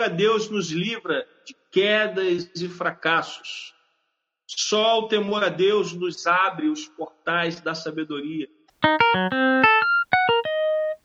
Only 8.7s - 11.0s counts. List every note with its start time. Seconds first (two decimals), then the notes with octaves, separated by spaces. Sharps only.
8.84 D#4
9.00 A#4
9.14 F#3
9.32 C4
9.64 A4
9.82 F6
10.13 F#5
10.29 A#4
10.45 D#5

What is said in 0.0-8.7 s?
a Deus nos livra de quedas e fracassos. Só o temor a Deus nos abre os portais da sabedoria.